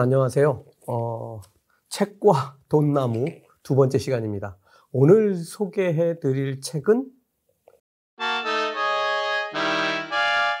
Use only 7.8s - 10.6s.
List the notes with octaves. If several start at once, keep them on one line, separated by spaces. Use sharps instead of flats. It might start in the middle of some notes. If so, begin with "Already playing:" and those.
A#3 F#4 A5
A3 D#4 A4
G#4 C#5 D#5
D#3 G3 E4
D5 F5 G#5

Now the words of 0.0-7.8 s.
안녕하세요. 어, 책과 돈나무 두 번째 시간입니다. 오늘 소개해 드릴 책은